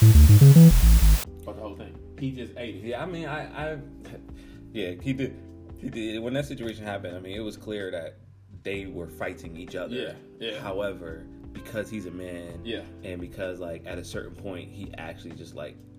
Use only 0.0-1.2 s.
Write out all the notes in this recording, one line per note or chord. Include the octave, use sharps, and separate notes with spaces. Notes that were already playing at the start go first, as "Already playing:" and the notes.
A2
D2
G#2
C#3
E3
E1
A1
G#1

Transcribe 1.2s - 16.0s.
about the whole thing. He just ate it. Yeah, I mean, I, I, yeah, he did, he did. When that situation happened, I mean, it was clear that they were fighting each other. Yeah, yeah. However, because he's a man, Yeah. and because like at a certain point, he actually just like,